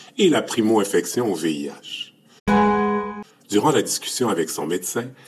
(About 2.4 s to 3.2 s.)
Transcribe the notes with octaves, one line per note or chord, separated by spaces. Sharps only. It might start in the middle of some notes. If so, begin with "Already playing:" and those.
G#3 B4 F#5 G#5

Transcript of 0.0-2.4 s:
et la primo-infection au VIH.